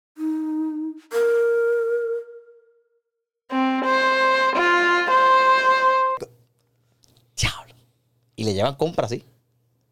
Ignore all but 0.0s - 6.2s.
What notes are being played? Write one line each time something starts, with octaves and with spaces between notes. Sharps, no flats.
D#4
A#4
C4
C5
F4
C5